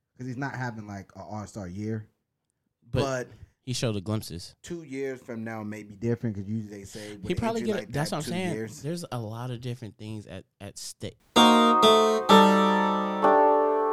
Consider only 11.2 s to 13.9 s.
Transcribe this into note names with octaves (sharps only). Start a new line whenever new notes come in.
A#3 D#4 F#4 C5 D#5
A3
G3 D#4 A4 D5
A3 D4 G4